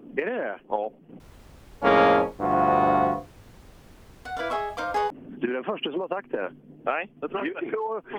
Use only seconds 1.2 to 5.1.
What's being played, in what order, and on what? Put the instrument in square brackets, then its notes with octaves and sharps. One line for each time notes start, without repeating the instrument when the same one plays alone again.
[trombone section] F2 A2 G#3 A#3 C#4
D2 G2 F3 F4 F#4
[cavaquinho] F#5
E4 B4 D5 F5
G#4 D#5 E5 C#6
D#4 C5 F5 D6
G#4 B4 C#5 D#5